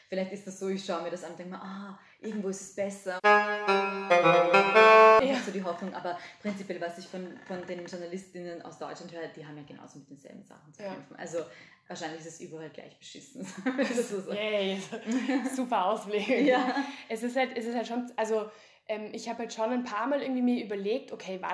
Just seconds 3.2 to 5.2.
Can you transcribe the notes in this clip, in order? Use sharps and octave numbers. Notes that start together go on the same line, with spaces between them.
G#3
G3
F3
E3
F3
G3
A3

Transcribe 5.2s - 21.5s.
und ja. habe so die Hoffnung. Aber prinzipiell, was ich von, von den Journalistinnen aus Deutschland höre, die haben ja genauso mit denselben Sachen zu ja. kämpfen. Also wahrscheinlich ist es überall gleich beschissen. so Yay, super Ausblick. Ja. Es ist halt, es ist halt schon, also ähm, ich habe halt schon ein paar Mal irgendwie mir überlegt, okay, war